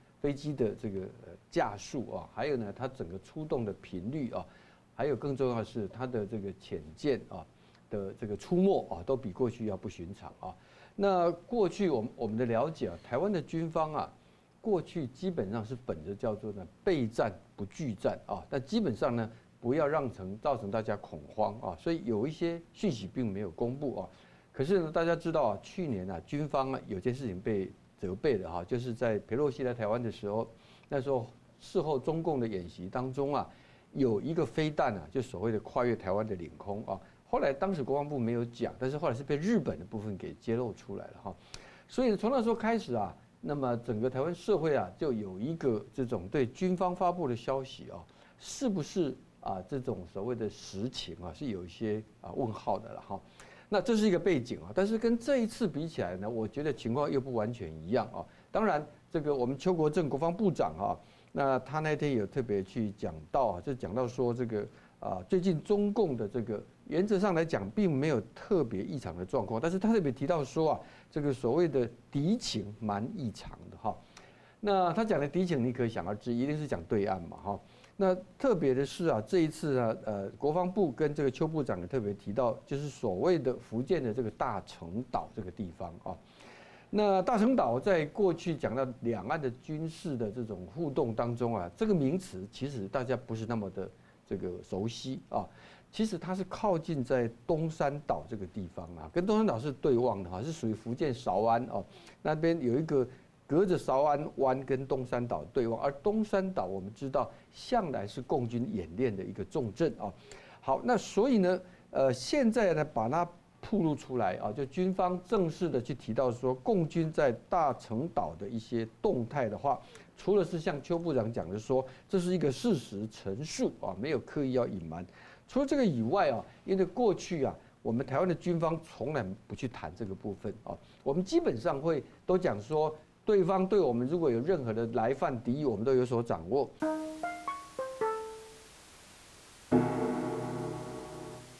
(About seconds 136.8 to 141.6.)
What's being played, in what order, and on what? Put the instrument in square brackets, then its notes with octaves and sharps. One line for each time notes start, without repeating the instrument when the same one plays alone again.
[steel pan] D#4
F5
C#6
C5
A4
[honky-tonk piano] C2 B2 D#3 F4 A4 G#5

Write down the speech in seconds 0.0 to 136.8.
飞机的这个架数啊，还有呢，它整个出动的频率啊，还有更重要的是它的这个潜舰啊的这个出没啊，都比过去要不寻常啊。那过去我们我们的了解啊，台湾的军方啊，过去基本上是本着叫做呢备战不拒战啊，但基本上呢不要让成造成大家恐慌啊，所以有一些讯息并没有公布啊。可是呢，大家知道啊，去年啊军方啊有件事情被。责备的哈，就是在裴洛西来台湾的时候，那时候事后中共的演习当中啊，有一个飞弹啊，就所谓的跨越台湾的领空啊。后来当时国防部没有讲，但是后来是被日本的部分给揭露出来了哈。所以从那时候开始啊，那么整个台湾社会啊，就有一个这种对军方发布的消息啊，是不是啊这种所谓的实情啊，是有一些啊问号的了哈。那这是一个背景啊，但是跟这一次比起来呢，我觉得情况又不完全一样啊。当然，这个我们邱国正国防部长啊，那他那天有特别去讲到啊，就讲到说这个啊，最近中共的这个原则上来讲，并没有特别异常的状况，但是他特别提到说啊，这个所谓的敌情蛮异常的哈。那他讲的敌情，你可想而知，一定是讲对岸嘛哈。那特别的是啊，这一次呢，呃，国防部跟这个邱部长也特别提到，就是所谓的福建的这个大陈岛这个地方啊。那大陈岛在过去讲到两岸的军事的这种互动当中啊，这个名词其实大家不是那么的这个熟悉啊。其实它是靠近在东山岛这个地方啊，跟东山岛是对望的哈，是属于福建韶安哦。那边有一个。隔着韶安湾跟东山岛对望，而东山岛我们知道向来是共军演练的一个重镇啊。好，那所以呢，呃，现在呢把它铺露出来啊，就军方正式的去提到说，共军在大陈岛的一些动态的话，除了是像邱部长讲的说，这是一个事实陈述啊，没有刻意要隐瞒。除了这个以外啊，因为过去啊，我们台湾的军方从来不去谈这个部分啊，我们基本上会都讲说，对方对我们如果有任何的来犯敌意，我们都有所掌握。